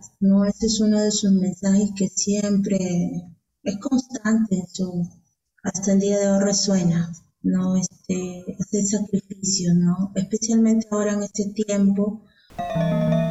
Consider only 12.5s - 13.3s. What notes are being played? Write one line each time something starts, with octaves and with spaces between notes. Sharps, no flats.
G3 F5
E5
E3
D#5
A#3
D#5
E3 E5